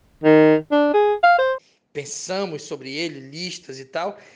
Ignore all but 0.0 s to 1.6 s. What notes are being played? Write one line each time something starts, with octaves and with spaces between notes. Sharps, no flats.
D#3
D4
G#4
F5
C5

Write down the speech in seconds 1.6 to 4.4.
pensamos sobre ele, listas e tal.